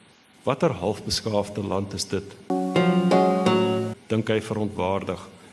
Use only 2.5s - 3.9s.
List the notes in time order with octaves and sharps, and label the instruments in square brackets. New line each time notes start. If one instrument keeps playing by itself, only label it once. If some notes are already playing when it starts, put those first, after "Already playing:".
Already playing: [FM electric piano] F#3 C#4 F#4
[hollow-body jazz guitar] F3 [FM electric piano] F#3
[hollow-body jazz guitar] G#3 [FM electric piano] C#4 F#4
[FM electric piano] A2 [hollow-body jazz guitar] F#3